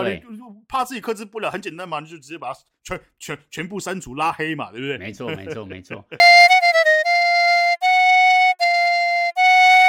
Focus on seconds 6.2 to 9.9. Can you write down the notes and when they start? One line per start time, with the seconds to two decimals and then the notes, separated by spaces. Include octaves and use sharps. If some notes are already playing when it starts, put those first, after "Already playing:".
Already playing: F5
6.49 F#5
6.61 F5
6.73 E5
6.85 D#5
7.04 F5
7.82 F#5
8.60 F5
9.36 F#5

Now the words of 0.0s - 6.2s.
你怕自己克制不了，很简单嘛，你就直接把它全全全部删除拉黑嘛，对不对？没错没错没错。